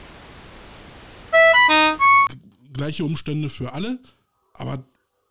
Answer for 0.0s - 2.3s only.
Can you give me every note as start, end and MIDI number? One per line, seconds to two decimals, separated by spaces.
1.33 1.50 76
1.54 1.67 83
1.69 1.88 63
2.00 2.24 85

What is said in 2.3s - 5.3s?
gleiche Umstände für alle, aber